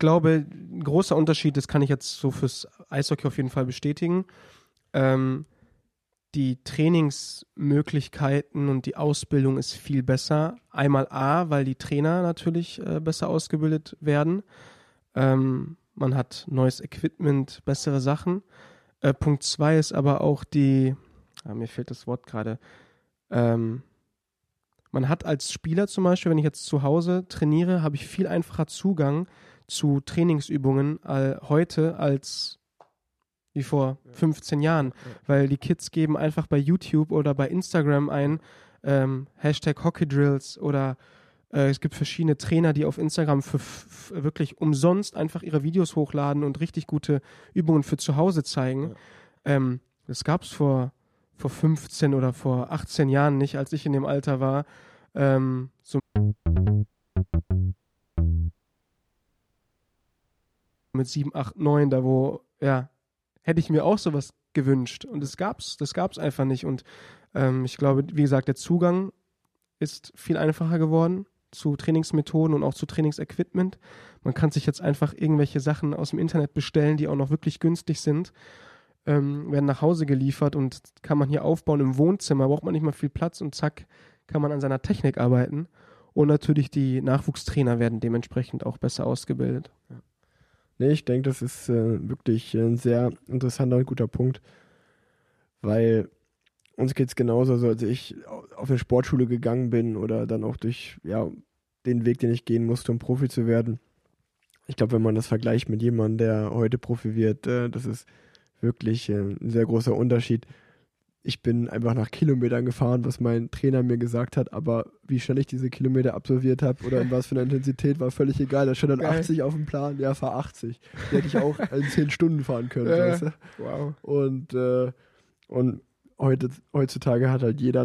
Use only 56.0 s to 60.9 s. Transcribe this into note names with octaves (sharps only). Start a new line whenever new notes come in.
G#2
E2
F#2
G#2
F#2
E2
F#2
E2